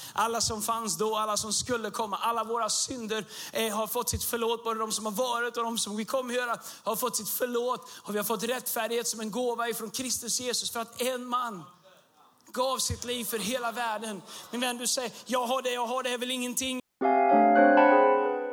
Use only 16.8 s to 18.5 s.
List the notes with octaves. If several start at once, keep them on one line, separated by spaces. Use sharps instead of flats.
C4 G4 E5 F5 G#5
A3 D4 C#5 F5
C4 D4 C5 C#5 F#6
C5 F#5 G5 A5 B5
G#4
B4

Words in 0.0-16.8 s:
Alla som fanns då, alla som skulle komma, alla våra synder eh, har fått sitt förlåt. Både de som har varit och de som vi kommer göra har fått sitt förlåt. Och vi har fått rättfärdighet som en gåva ifrån Kristus Jesus för att en man gav sitt liv för hela världen. Min vän, du säger, jag har det, jag har det, är väl ingenting.